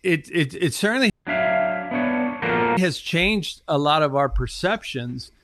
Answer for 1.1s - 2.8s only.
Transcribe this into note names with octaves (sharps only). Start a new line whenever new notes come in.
F#3 D4 E5 F5
B3 D4 C#5
F3 A#3 F4 F#4 A4 A#4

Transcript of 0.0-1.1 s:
it it it certainly